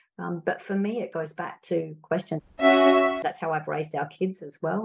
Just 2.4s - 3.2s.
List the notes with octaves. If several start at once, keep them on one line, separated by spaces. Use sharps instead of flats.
C#4 F#4 E5